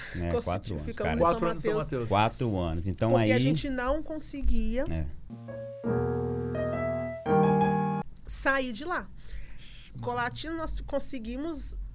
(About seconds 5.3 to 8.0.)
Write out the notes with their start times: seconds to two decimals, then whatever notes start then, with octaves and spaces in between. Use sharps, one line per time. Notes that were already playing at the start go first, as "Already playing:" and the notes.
Already playing: A#2
5.48 C#5
5.84 E2 B2 A#3
6.55 D#5
6.73 E5
7.26 G2 D#3 A#3 G5
7.43 G#5
7.61 G#5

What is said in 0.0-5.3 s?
É, quatro anos. Ficamos quatro anos São Mateus. Quatro anos. Então Porque aí... a gente não conseguia é.